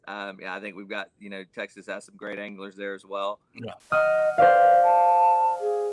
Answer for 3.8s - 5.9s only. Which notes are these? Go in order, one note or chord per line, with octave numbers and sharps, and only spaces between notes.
D#5 F#5 D#6 F6
B4 C5 D5 F5
A5
G#4